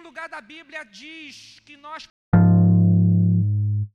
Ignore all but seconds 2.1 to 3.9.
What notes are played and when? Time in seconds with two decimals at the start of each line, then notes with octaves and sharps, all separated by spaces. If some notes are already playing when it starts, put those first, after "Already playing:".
2.33 G#2 F3